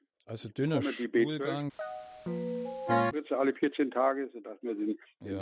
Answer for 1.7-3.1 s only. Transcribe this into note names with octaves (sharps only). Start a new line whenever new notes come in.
D#5 F#5
F3 A#3 B4
C5 G#5
A#2 G#3 A#3 C#4 F4 C#5 A#6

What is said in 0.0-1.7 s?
Also dünner die Stuhlgang.